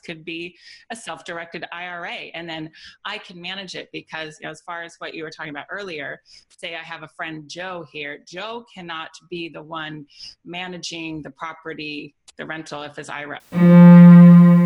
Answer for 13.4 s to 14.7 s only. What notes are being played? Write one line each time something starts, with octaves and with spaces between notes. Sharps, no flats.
F3